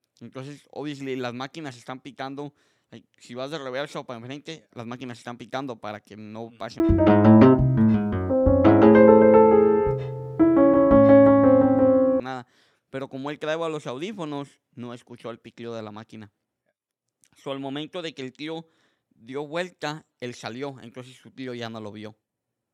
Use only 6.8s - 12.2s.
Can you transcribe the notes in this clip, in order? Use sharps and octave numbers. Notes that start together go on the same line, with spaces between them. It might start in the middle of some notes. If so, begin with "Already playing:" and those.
Already playing: E4
F#2
D#4
G#2
A2
C3
C3
A2
G#2
F#2
C4
F#2 C#4
G#2 E4
A2 G#4
C5
A4
C5
A4
G#4
C3
E4
C#4
C#4
A2 C#4
C#4
C#4
C4
C4
C4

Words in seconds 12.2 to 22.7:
nada. Pero como él traía los audífonos, no escuchó el piqueo de la máquina. So, al momento de que el tío dio vuelta, él salió. Entonces su tío ya no lo vio.